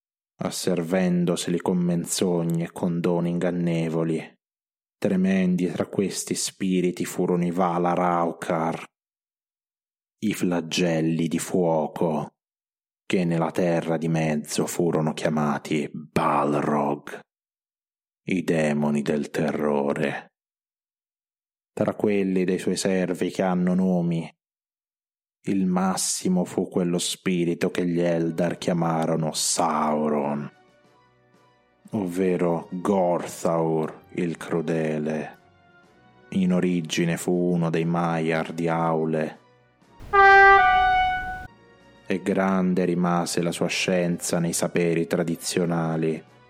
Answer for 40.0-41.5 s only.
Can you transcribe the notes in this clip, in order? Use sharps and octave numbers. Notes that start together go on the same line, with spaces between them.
G4
F#5